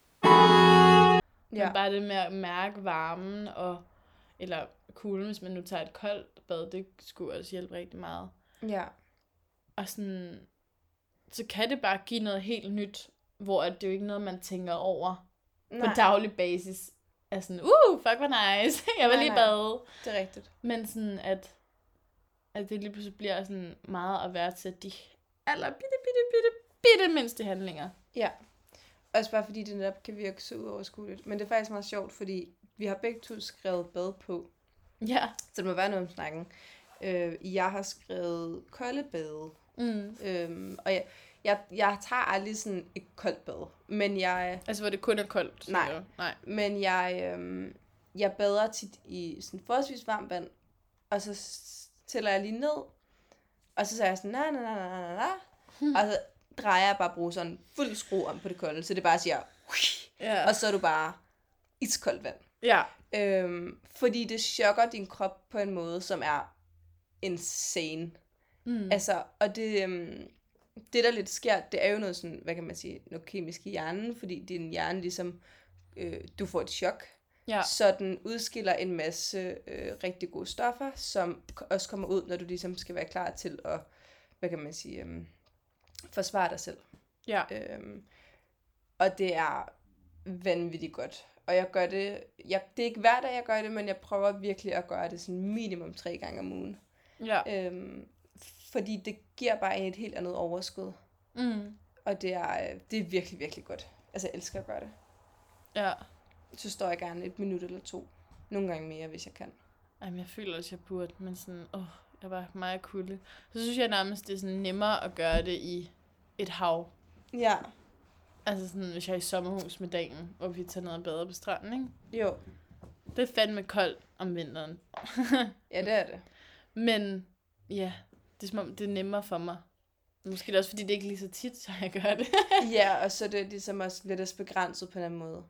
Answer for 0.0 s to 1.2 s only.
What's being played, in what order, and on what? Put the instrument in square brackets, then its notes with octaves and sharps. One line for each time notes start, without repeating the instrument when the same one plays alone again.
[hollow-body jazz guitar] F2 A4 B5 [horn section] F#4 G#4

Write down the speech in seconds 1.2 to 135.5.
ja. Men bare det med at mærke varmen, og, eller kulden, hvis man nu tager et koldt bad, det skulle også hjælpe rigtig meget. Ja. Og sådan, så kan det bare give noget helt nyt, hvor det er jo ikke noget, man tænker over Nej. på daglig basis. Er sådan, uh, fuck, hvor nice, jeg vil Nej, lige bade. Det er rigtigt. Men sådan, at, at det lige pludselig bliver sådan meget at værdsætte de aller bitte, bitte, bitte, bitte mindste handlinger. Ja. Også bare fordi det netop kan virke så uoverskueligt. Men det er faktisk meget sjovt, fordi vi har begge to skrevet bad på, Ja. så det må være noget om snakken. Øh, jeg har skrevet kolde bade, Mm. øhm, og jeg, jeg, jeg tager aldrig sådan et koldt bad, men jeg, Altså, hvor det kun er koldt. Nej. du? Nej. men jeg, øhm, jeg bader tit i sådan forholdsvis varmt vand, og så tæller jeg lige ned, og så siger jeg sådan, na na na na na na, og så drejer jeg bare bruseren fuld skrue om på det kolde, så det bare siger, Ja. og så er du bare iskoldt vand. ja. Øhm, fordi det chokker din krop på en måde, som er insane. Mm. Altså, og det, øhm, det der lidt sker, det er jo noget sådan, hvad kan man sige, noget kemisk i hjernen, fordi din hjerne ligesom, øh, du får et chok, Ja. så den udskiller en masse øh, rigtig gode stoffer, som også kommer ud, når du ligesom skal være klar til at, hvad kan man sige, øhm, forsvare dig selv. Ja. Øhm, og det er vanvittigt godt. Og jeg gør det, jeg, det er ikke hver dag, jeg gør det, men jeg prøver virkelig at gøre det sådan minimum tre gange om ugen. Ja. Øhm, fordi det giver bare en et helt andet overskud. Mm. Og det er, øh, det er virkelig, virkelig godt. Altså, jeg elsker at gøre det. Ja. Så står jeg gerne et minut eller to. Nogle gange mere, hvis jeg kan. Jamen, jeg føler også, jeg burde, men sådan, åh, jeg var meget kulde. Så synes jeg nærmest, det er sådan nemmere at gøre det i et hav. Ja, Altså sådan, hvis jeg er i sommerhus med dagen, hvor vi tager ned og bader på stranden, ikke? jo. Det er fandme koldt om vinteren. Ja, det er det. Men ja, det er som om, det er nemmere for mig. Måske er det også, fordi det ikke er lige så tit, så jeg gør det. ja, og så er det ligesom også lidt også begrænset på en anden måde.